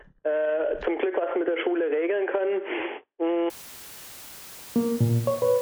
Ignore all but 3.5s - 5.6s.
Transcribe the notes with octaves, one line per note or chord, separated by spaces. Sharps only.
A#3
A#2
C#5
B4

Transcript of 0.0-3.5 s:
äh, zum Glück was mit der Schule regeln können.